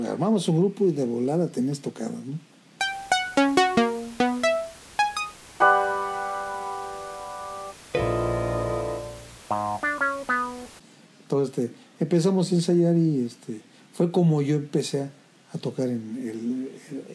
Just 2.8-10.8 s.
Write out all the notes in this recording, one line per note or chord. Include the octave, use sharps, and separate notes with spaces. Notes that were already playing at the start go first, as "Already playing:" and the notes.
G5
F#5
C#4
F#4
A#3
B3
E5
G#5
D#6
G3 B4 F#5
A#1 D3 E4 F4 A4 B4 D#5
G#2
D4
C#4
B3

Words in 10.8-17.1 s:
Entonces este, empezamos a ensayar y este fue como yo empecé a, a tocar en el, el-